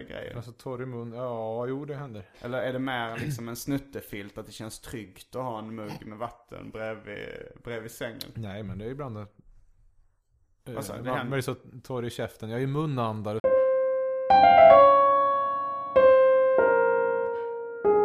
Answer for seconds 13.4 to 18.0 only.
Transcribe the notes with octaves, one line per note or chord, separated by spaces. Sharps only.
C5
G5
F5
E5
C#5
C5
A#4
G#4